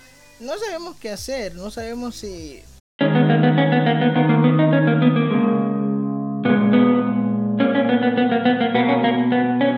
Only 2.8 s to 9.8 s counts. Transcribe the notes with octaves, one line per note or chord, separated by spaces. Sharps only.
D#3 G#3 C#4
B3
A#3
B3
C#4
B3
A#3
B3
D#3 A#3 B3
A#3
B3
D#4
C#4
A#3
B3
A#3
C#3 G#3
A#2 G#3 B3
B3
A#2 A#3 C#4
C#4
B3
B3
B3
A#3
B3
A#3
B2 A#3 B3
C#4
A#3
B3
C#4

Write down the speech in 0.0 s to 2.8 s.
no sabemos qué hacer, no sabemos si,